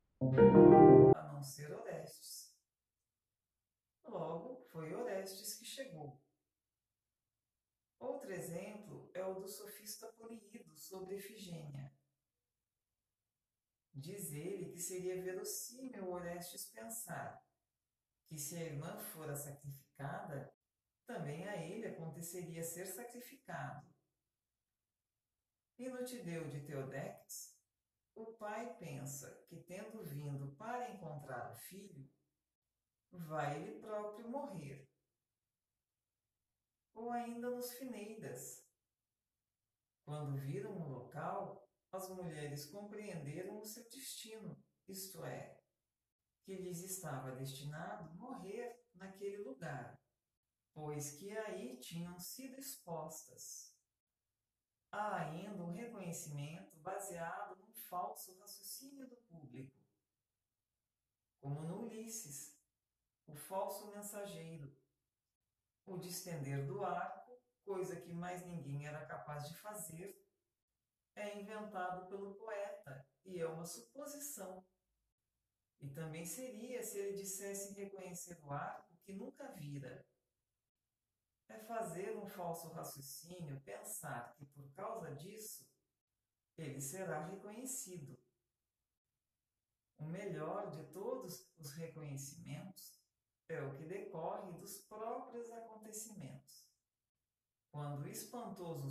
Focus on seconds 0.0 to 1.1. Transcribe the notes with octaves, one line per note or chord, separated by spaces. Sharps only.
C3
C2 A#4
D#3 F4
D#3 G4
C3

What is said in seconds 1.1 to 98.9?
a não ser Orestes. Logo, foi Orestes que chegou. Outro exemplo é o do sofista Poliído sobre Efigênia. Diz ele que seria verossímil Orestes pensar que se a irmã fora sacrificada, também a ele aconteceria ser sacrificado. E no Tideu de Teodectes, o pai pensa que, tendo vindo para encontrar o filho, vai ele próprio morrer. Ou ainda nos Fineidas, quando viram o local, as mulheres compreenderam o seu destino, isto é, que lhes estava destinado morrer naquele lugar, pois que aí tinham sido expostas. Há ainda um reconhecimento baseado num falso raciocínio do público, como no Ulisses, o falso mensageiro, o de estender do arco, coisa que mais ninguém era capaz de fazer, é inventado pelo poeta e é uma suposição. E também seria se ele dissesse reconhecer o arco que nunca vira. É fazer um falso raciocínio pensar que por causa disso ele será reconhecido. O melhor de todos os reconhecimentos é o que decorre dos próprios acontecimentos. Quando o espantoso